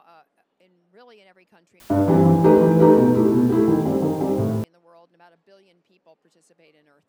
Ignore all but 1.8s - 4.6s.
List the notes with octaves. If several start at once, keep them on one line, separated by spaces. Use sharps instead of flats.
G2
E3 G3 C4
E3
A3 D#4 G4 B4
E3
A3 D#4 G4 B4
B2
A3 E4 G4
B2
A3 E4 G4
D#3
G3 C4
D#3
G3 C4
A2